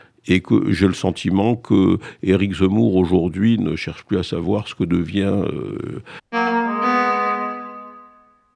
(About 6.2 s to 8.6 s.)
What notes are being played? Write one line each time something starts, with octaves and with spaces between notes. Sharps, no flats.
F#3 A#3
A#3
G#3
B3